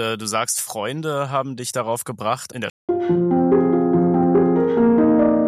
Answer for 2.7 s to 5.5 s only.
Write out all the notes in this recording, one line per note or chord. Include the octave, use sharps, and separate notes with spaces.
F4
F3
C4
G#4
F4
F3
C4
G#4
A#4
A#3
D#4
D5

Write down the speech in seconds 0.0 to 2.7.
äh, du sagst, Freunde haben dich darauf gebracht in der